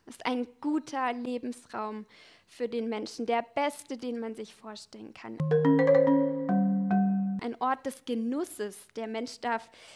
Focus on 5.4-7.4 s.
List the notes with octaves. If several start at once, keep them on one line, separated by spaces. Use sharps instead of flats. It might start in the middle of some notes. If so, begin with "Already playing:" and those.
Already playing: D#3
A#4
C#4
C5
C#5
C5
C#4
G3
G3